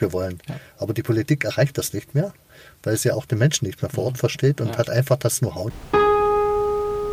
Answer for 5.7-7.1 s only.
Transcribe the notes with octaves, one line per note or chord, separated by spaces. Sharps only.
G#4